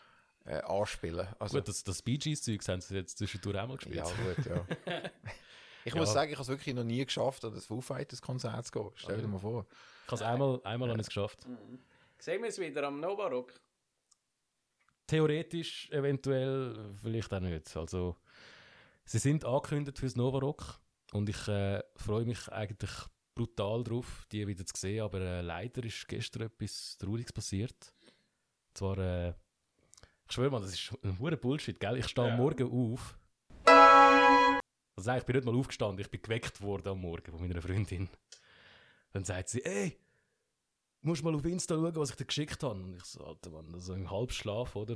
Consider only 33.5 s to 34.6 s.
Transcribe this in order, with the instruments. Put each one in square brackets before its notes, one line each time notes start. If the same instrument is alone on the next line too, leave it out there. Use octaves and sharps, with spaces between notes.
[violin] C#4 [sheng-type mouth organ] B4 G#5 [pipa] E5